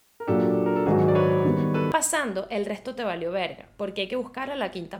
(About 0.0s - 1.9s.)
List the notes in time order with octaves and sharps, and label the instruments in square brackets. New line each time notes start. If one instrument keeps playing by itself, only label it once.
[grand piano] A#4
[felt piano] A#2 F#3 A#3 D4 [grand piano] G4 A4
[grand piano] A#4
A4
[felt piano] G#2 D#3 F#3 [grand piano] F#4 G#4
[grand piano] D5
B4 C#5
[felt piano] D#3 G3 B3
[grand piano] A4 B4